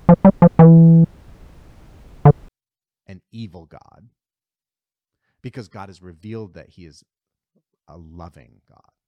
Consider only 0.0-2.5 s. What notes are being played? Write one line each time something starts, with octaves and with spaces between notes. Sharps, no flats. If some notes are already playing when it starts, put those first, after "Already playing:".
F3
G3
F3
E3
D3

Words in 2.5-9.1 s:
and evil God because God has revealed that he is a loving God.